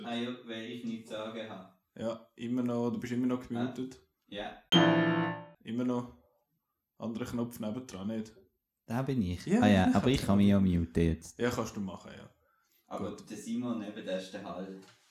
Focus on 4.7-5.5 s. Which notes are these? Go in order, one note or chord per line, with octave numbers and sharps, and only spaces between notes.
A#1 E3 F3 G7